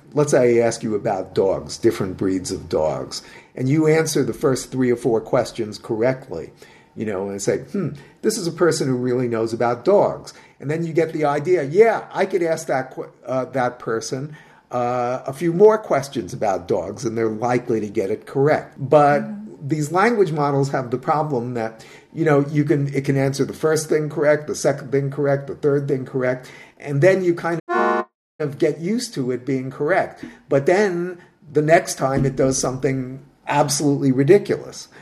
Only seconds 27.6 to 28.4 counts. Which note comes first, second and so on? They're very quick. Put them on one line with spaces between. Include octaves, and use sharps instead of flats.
F4 F#4 A#3 G#3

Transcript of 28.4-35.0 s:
of get used to it being correct. But then the next time it does something absolutely ridiculous.